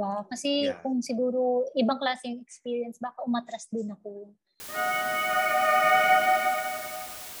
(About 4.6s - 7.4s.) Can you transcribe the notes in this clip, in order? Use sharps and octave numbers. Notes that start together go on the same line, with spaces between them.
D#5 F#5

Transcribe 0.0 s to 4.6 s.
ba? Kasi yeah. kung siguro ibang klase yung experience baka umatras din ako.